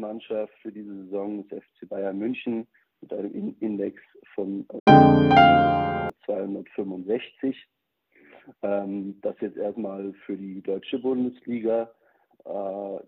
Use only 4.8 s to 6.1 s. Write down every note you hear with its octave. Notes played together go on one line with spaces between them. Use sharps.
F2 D3 G#3 G5
G5
F5